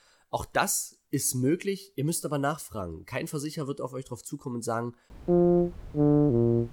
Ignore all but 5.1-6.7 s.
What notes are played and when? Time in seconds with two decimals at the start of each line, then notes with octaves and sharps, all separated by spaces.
5.28 F3
5.96 D3
6.31 A#2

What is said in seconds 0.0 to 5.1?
Auch das ist möglich, ihr müsst aber nachfragen. Kein Versicherer wird auf euch drauf zukommen und sagen,